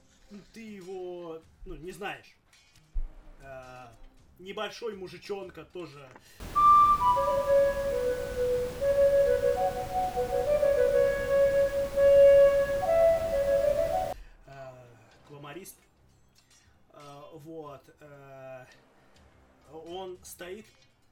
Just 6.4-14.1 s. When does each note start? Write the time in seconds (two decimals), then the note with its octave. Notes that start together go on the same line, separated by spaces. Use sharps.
6.56 D6
7.00 B5
7.16 C#5
7.27 D5
7.31 C#5
7.46 C#5
7.91 B4
8.81 C#5
8.96 C#5
9.11 C#5
9.26 B4
9.41 C#5
9.56 F#5
9.94 F#5
10.16 B4
10.31 C#5
10.46 D5
10.61 C#5
10.76 B4
10.91 C#5
11.96 C#5
12.82 F#5
12.87 E5
13.32 C#5
13.46 C#5
13.62 D5
13.77 E5
13.92 F#5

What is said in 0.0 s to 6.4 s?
ну, ты его, ну, не знаешь. Небольшой мужичонка, тоже